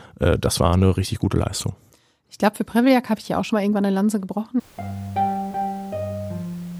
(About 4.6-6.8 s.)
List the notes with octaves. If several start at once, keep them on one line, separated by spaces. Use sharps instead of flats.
G2 F5
G3 G5
G3 G5
G2 D#5
F3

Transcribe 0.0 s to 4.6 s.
äh, das war eine richtig gute Leistung. Ich glaube, für Preveljak habe ich ja auch schon mal irgendwann eine Lanze gebrochen.